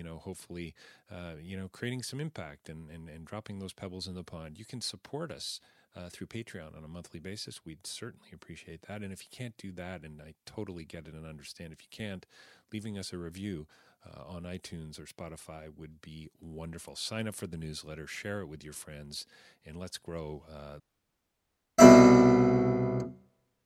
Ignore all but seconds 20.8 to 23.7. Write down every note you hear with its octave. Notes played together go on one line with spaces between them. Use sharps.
C2 B2 E4 E5